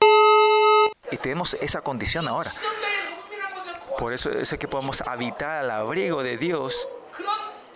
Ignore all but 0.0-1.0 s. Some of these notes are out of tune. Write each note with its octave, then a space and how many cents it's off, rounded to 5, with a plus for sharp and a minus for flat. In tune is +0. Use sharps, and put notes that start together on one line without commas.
G#4 +35 A5 +0 D#6 +40